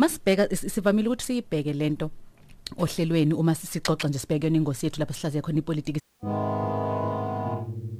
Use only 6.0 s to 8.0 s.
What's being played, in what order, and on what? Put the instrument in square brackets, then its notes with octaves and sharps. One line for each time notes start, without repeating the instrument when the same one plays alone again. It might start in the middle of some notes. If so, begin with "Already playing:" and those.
[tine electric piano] G#2 [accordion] C3 D#3 G#3 B3
[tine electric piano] A2
A2
A#2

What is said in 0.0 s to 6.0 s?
masibheka is- sivamile ukuthi siyibheke lento ohlelweni uma sisixoxa nje sibheke ingosi yethu lapho sihlaziya khona ipolitiki